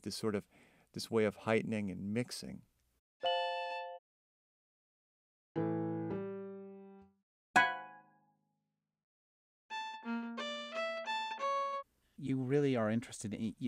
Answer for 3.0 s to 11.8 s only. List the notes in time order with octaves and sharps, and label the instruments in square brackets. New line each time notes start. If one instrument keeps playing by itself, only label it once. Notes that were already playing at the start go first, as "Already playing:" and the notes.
[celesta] C5 F5 F#7 [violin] A5
[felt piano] A2 E3
G3
[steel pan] F#5 B5 [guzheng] G#5
[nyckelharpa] A5
A#3
D5
E5
A5
C#5